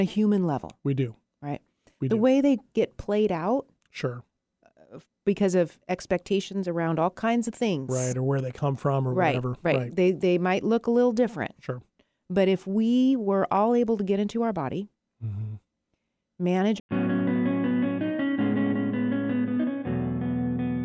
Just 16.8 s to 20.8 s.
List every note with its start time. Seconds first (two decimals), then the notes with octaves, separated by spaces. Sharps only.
16.91 A2 F#3 B3 C#4
17.09 C#4
17.27 B3
17.46 C#4
17.64 B3
17.82 C#4
18.01 D#4
18.19 C#4
18.38 A2 G#3 B3 C#4
18.56 C#4
18.75 C#4
18.93 B3
19.12 C#4
19.29 B3
19.48 B3
19.59 D#4
19.67 C#4
19.85 E2 B2 F#3 A3 B3
20.21 B3
20.59 B3